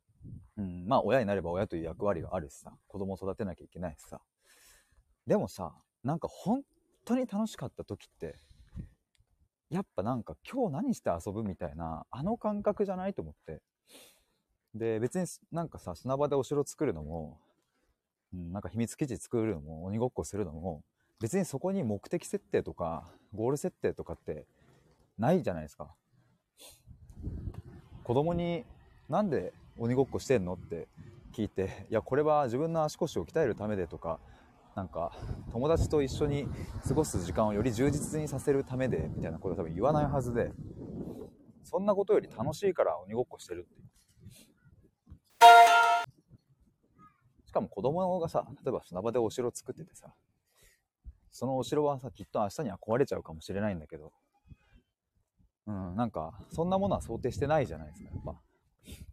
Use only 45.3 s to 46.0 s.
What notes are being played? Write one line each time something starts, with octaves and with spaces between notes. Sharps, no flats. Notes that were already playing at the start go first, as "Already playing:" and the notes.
A#4 F5
A4
A4